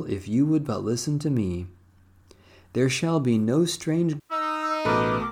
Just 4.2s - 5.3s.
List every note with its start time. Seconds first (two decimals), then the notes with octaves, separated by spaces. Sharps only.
4.30 D#4 E6
4.85 A1 B2 A3 A#4 B4 D6